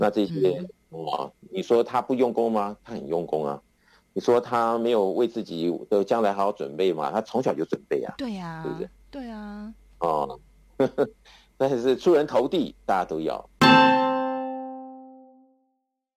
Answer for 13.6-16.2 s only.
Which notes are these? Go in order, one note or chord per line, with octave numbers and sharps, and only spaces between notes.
C4 A5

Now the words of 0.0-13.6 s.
那这些哇，你说他不用功吗？他很用功啊。你说他没有为自己的将来好好准备吗？他从小就准备啊。对呀，对不对？对啊。哦，但是出人头地，大家都要。